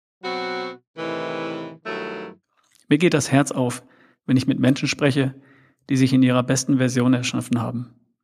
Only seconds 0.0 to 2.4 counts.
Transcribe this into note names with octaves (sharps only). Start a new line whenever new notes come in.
B2 F#3 C4 F#4
A2 C3 D#3 E3
G2 D#3 F#3 A3 E4